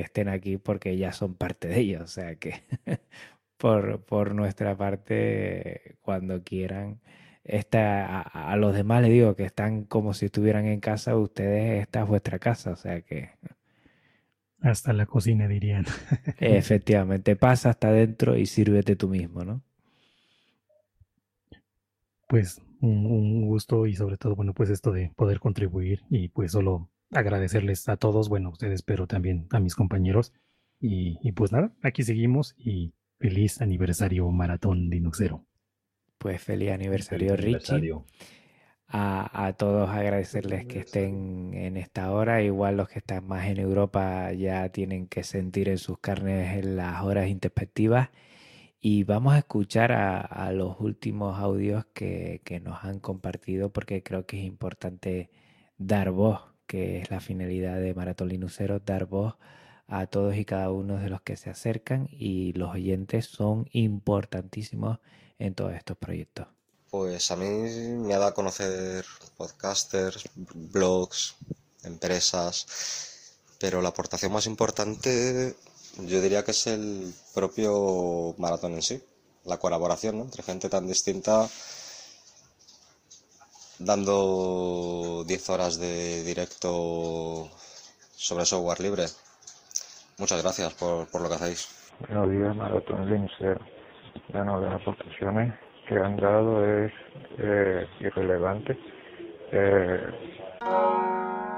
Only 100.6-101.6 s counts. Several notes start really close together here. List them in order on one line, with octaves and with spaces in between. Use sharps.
A#3 F#3 G#3